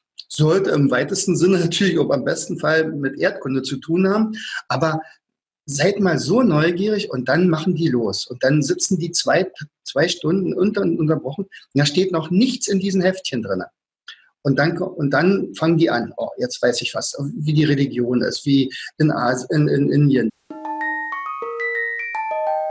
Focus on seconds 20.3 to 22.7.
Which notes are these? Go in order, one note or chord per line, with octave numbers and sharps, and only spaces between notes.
D#4
A5
A#6
C#6
D#6
A#4
B6
A#6
D7
A5
D#5
G5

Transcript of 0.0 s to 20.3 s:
Sollte im weitesten Sinne natürlich auch am besten Fall mit Erdkunde zu tun haben. Aber seid mal so neugierig und dann machen die los. Und dann sitzen die zwei, zwei Stunden unter, unterbrochen. Und da steht noch nichts in diesen Heftchen drin. Und dann, und dann fangen die an. Oh, jetzt weiß ich was, wie die Religion ist, wie in, Asien, in, in Indien.